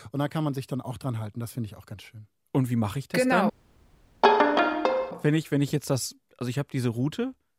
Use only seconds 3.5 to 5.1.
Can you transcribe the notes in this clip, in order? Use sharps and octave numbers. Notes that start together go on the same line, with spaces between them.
G#4 A4
D4
D#4 F4
C5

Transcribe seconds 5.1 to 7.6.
dann, wenn ich, wenn ich jetzt das, also ich habe diese Route